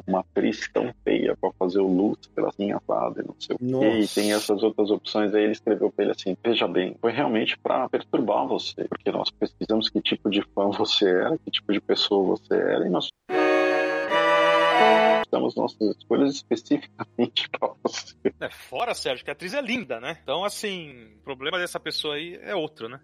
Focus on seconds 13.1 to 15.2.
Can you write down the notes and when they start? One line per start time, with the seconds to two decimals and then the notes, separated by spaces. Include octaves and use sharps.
13.31 D#3 D#4 F#4 C#5
14.10 E3 D5 B5
14.75 A3 F#5